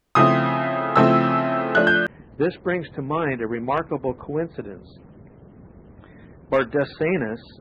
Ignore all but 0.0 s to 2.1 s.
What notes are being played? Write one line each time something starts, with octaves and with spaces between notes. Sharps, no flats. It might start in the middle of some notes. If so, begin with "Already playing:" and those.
C#3 F3 A3 C4 E4 D#6
C#3 F3 A3 C4 E4 E6
F3 A3 D4 F#6
G6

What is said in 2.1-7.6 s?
This brings to mind a remarkable coincidence. Bardesanes